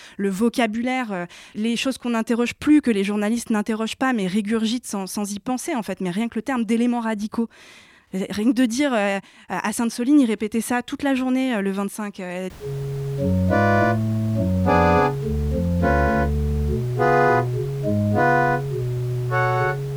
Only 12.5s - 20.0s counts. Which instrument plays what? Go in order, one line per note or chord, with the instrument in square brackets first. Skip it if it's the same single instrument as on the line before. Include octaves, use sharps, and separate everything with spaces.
[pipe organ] C#3
F#2 F#3
[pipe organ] G#2 G#3 [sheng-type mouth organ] F4 B4 D5
[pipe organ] A2 A3
F#2 F#3
[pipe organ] F2 F3 [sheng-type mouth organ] B3 D4 G#4 D5 G#5
[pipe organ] C#3
D2 D3
F2 F3
[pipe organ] D2 D3 [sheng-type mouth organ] C#4 F4 B4
[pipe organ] D2 D3
B2
[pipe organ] C#3 [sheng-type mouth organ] B3 F4 G#4 B4
[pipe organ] B2
C#3
G#2 G#3
[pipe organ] C#3 [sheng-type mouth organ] B3 F4 B4
[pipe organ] B2
[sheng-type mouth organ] F#4 A4 C#5 F#5
[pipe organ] C#3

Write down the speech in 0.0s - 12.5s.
le vocabulaire, euh, les choses qu'on n'interroge plus, que les journalistes n'interrogent pas, mais régurgitent sans, sans y penser en fait. Mais rien que le terme d'éléments radicaux Rien que de dire à Sainte-Soline, il répétait ça toute la journée le 25.